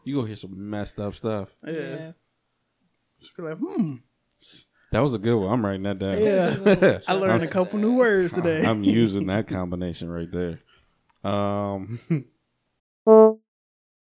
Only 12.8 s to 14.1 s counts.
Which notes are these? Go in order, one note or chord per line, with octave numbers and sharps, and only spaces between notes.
A3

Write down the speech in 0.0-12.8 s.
You go hear some messed up stuff. yeah. Just be like, hmm. That was a good one. I'm writing that down. Yeah. I learned a couple new words today. I'm using that combination right there. Um.